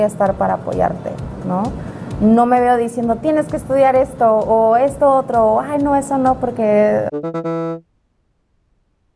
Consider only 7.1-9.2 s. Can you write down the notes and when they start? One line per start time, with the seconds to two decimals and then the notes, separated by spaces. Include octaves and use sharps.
7.12 D3
7.23 E3
7.34 E3
7.44 E3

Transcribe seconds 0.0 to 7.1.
a estar para apoyarte, ¿no? No me veo diciendo, tienes que estudiar esto o esto otro, o, ay, no, eso no, porque